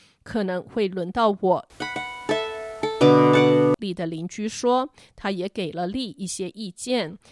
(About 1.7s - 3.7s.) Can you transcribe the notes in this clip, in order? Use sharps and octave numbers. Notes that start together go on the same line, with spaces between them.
F#5 B5
F#5
A4 E5
A4
B2 D3 B4 D6
D5 F#5 A5